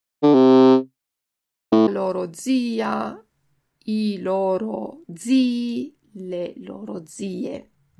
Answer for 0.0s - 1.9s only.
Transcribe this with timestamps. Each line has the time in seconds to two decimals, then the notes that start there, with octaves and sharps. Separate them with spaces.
0.23 D3
0.34 C3
1.72 A2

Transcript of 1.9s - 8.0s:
loro zia, i loro zii, le loro zie.